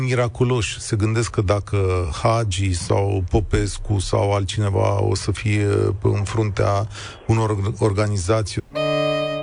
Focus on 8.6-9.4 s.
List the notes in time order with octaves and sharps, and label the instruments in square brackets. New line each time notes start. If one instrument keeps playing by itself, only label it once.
[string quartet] D3 D#5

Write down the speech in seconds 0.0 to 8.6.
miraculoși. Se gândesc că dacă Hagi sau Popescu sau altcineva o să fie în fruntea unor organizații,